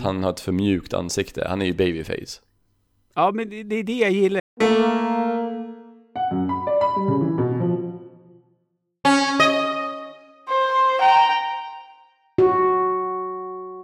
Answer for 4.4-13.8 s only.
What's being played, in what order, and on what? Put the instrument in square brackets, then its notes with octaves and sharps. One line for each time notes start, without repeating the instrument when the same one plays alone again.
[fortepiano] A3 [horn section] A#3
[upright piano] F#5
F#2
B5
D5
B5
G3
C#3
E3
B2
F3
[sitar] C#4
D#5
[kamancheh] C5
G5 A#5
[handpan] F#4